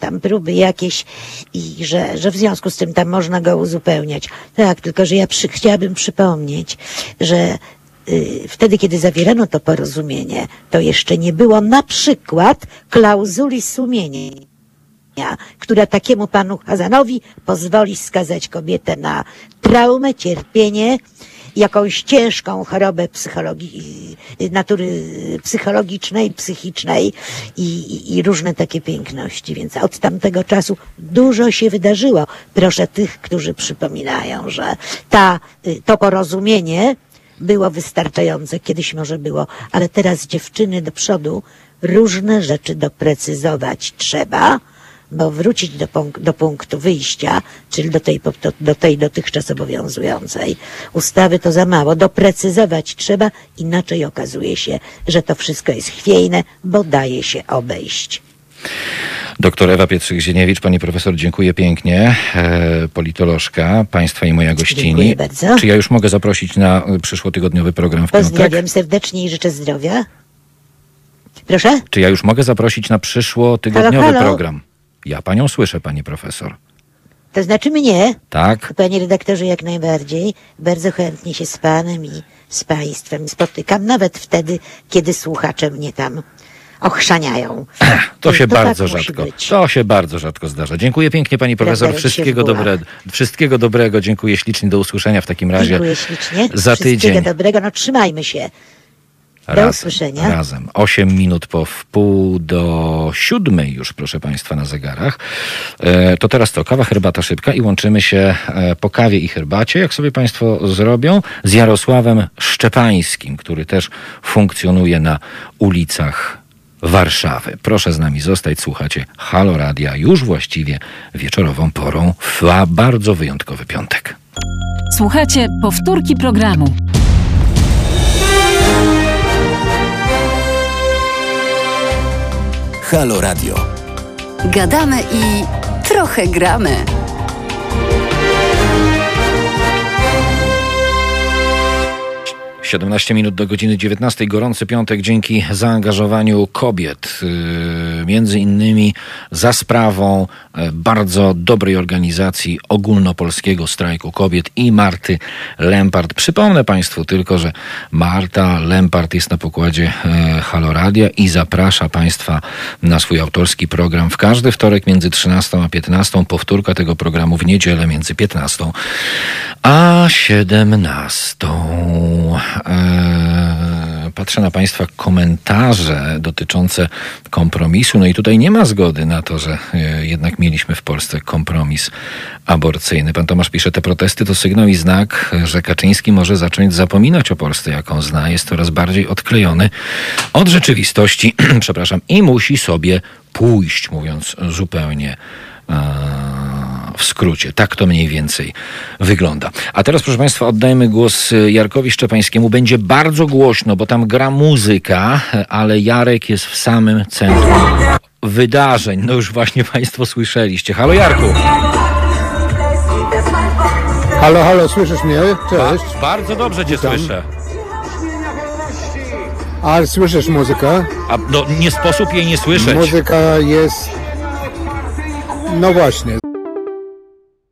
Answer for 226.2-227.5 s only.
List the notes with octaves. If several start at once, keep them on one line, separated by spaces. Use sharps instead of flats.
D4
G4
E4
G4
G4